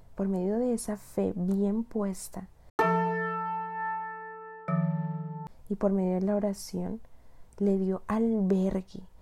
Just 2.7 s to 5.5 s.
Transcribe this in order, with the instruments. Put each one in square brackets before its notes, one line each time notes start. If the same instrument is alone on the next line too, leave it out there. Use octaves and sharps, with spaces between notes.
[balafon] F3 E5 C#6 [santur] A4
[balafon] D#3 F3